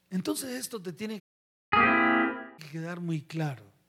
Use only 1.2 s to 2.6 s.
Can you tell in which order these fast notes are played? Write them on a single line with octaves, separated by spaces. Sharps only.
G#4 A#3 G4 C4 E4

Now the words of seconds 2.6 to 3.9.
que quedar muy claro.